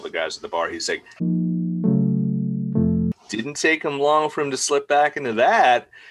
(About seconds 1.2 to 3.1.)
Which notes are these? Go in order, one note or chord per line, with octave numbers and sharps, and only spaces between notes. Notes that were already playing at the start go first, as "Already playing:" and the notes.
Already playing: F3 A#3 D#4
C#3 F#3 A3
F2 C3 F3 A3